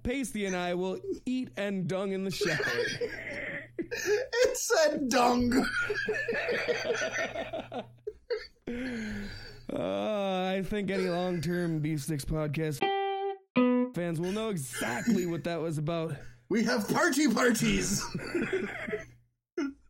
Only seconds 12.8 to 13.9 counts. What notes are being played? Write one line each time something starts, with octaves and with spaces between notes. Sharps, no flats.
G4
B3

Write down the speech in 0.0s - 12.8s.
Paystee, and I will eat and dung in the shower. It said dung. Uh, I think any long-term Beef Sticks podcast